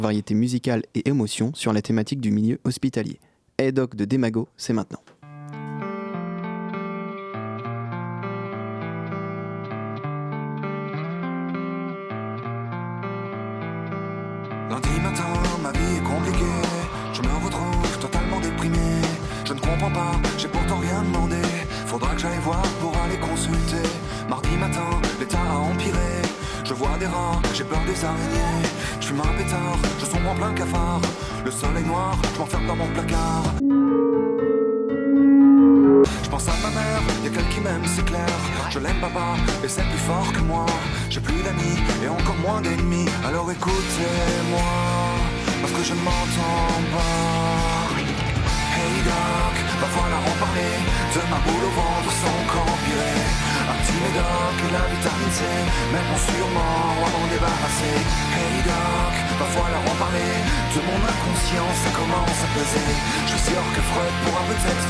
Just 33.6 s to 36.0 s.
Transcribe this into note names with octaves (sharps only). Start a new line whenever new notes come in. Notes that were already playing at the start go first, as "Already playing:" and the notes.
Already playing: C#4
B3
A3
A#3
A3
C4
C#4
C#4
B3
A#3
G#3
F#3